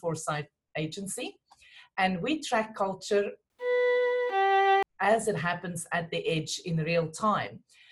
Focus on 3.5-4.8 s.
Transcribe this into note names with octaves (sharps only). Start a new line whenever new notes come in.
B4
G4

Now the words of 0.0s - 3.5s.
foresight agency, and we track culture